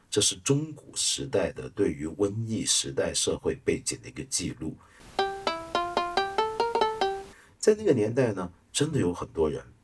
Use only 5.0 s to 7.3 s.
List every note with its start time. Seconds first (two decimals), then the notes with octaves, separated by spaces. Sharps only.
5.19 G4
5.47 E4
5.75 F4
5.97 F4
6.17 G4
6.38 A4
6.60 A#4
6.75 A#4
6.81 A4
7.01 G4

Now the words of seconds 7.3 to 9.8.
在那个年代呢，真的有很多人，